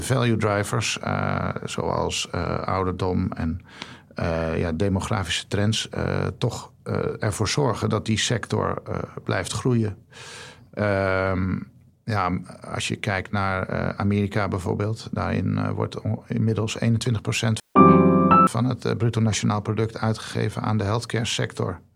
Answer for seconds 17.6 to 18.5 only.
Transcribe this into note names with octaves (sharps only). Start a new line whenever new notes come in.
F#2 E3 G3 C4 D6
E6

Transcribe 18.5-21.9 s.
van het bruto nationaal product uitgegeven aan de healthcare sector.